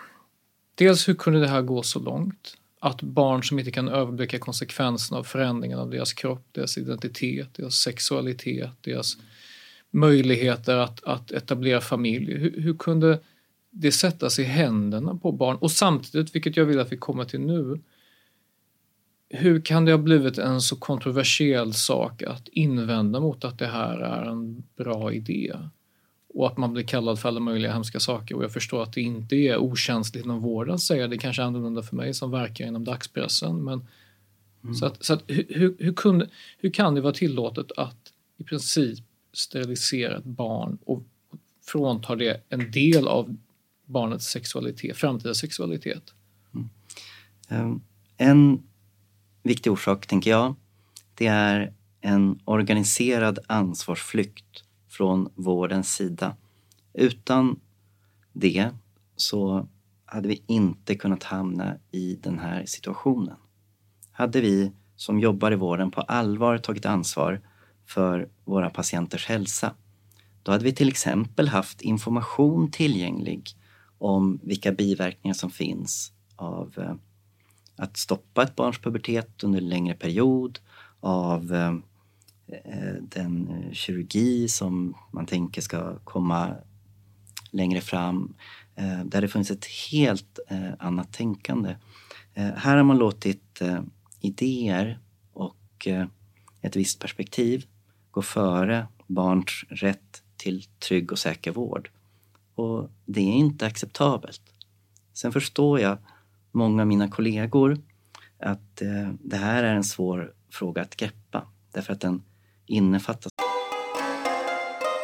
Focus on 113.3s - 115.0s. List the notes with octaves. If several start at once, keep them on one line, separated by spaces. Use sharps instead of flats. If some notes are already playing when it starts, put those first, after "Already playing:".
G4 G#4 B4
G#4
E3 A3 C#4
C4 F4 G#4
F5
C5 D#5